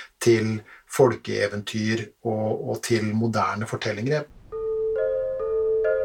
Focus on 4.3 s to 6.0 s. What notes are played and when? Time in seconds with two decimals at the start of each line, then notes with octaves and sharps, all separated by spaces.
4.52 A4
4.96 C5 D#5
5.39 A4
5.84 C5 D#5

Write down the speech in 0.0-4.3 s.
til folkeeventyr og, og til moderne fortellinger.